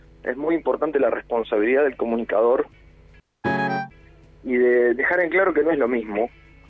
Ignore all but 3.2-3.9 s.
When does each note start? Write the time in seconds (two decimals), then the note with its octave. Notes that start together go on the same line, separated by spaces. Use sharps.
3.44 C#3 F#3 A3 G#5
3.57 G#5
3.69 G5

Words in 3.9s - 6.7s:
y de dejar en claro que no es lo mismo